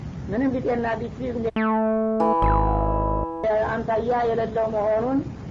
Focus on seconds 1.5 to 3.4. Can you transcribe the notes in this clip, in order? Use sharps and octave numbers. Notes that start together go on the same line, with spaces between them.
A3
E3
G#1 E5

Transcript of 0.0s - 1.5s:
ምንም ቢጤና ቢሲ